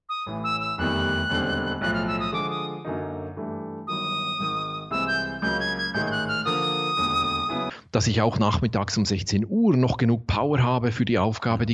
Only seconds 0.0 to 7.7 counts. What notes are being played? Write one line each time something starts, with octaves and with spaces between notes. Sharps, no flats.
D#6
A1 A2 E3
E6
E6
F1 E2 C3 D#3 G3 F#6
E1 D#2 D3 G3 C4
B1 A2 F3 F#6
F6
E6
D#6
D3 F3 G#3 D6
D#6
F#2 D3 F#3 A#3 D#4
G2 E3 A3 D4 G4
G1 G2 D#3 F#3 D#6
G#1 G#2 D#3
C2 C3 E3 G#3 C4 E6
G6
C#2 C#3 F#3 A#3 G6
G#6
G#6
A1 G#2 D#3 G#3 G6
G6
F#6
F6
D3 F3 A#3 D#6
E1 D#2 D3
C#3 F#3 B3 E4 G#4